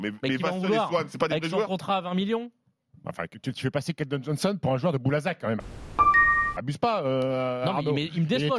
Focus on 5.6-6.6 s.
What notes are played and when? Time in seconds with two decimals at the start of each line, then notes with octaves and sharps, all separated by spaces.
5.99 D6
6.14 A#6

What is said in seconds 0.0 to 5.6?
Mais, Mais mais qui va en Vassell et Swan, c'est pas des avec vrais son joueurs. contrat à 20 millions Enfin, que tu, tu fais passer Keldon Johnson pour un joueur de Boulazac, quand même.